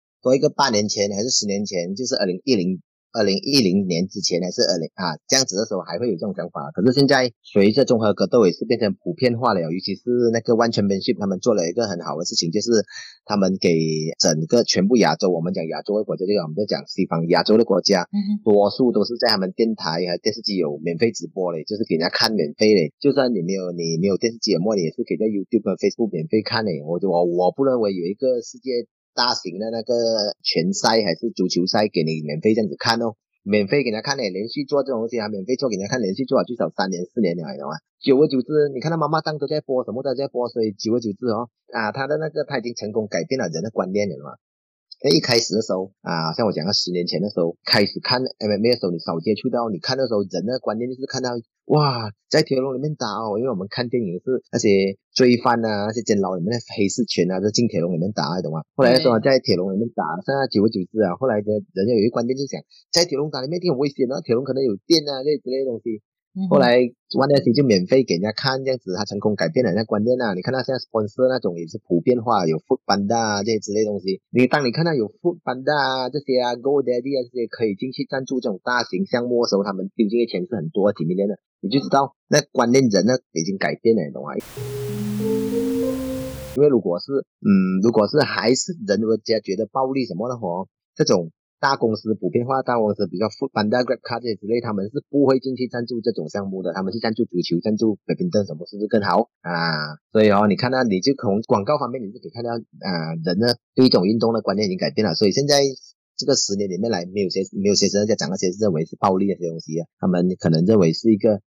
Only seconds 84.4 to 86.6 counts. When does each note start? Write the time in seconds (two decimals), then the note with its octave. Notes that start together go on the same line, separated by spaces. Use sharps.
84.57 B2 G#4
84.89 G#3
85.20 C4 A4
85.51 C4 A#4
85.83 C#2 C5
86.15 C#2